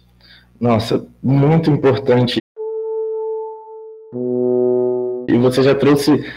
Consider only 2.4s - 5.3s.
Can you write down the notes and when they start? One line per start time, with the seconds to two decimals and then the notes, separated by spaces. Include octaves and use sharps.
2.59 A4
4.14 B2